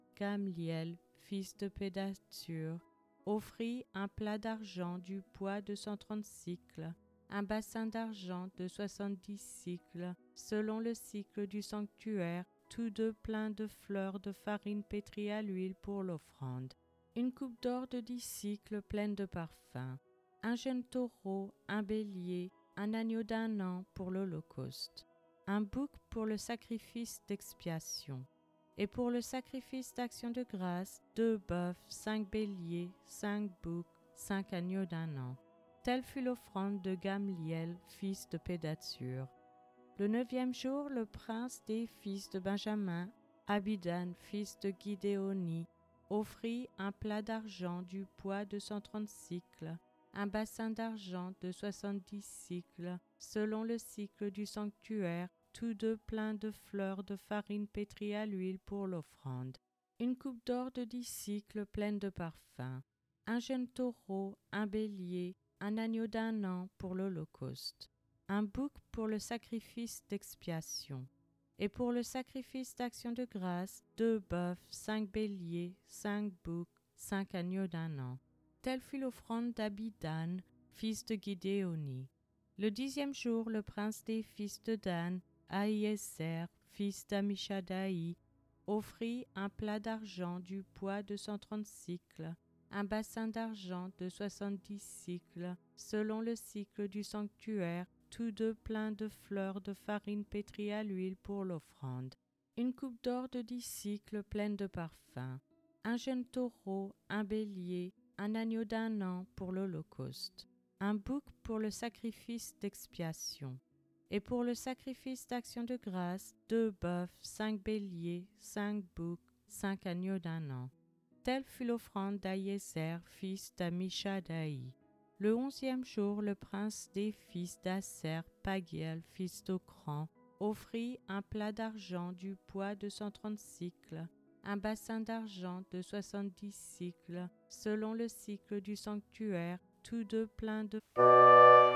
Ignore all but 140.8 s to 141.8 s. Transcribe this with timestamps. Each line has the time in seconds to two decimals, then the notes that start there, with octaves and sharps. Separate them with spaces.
140.98 B2 D5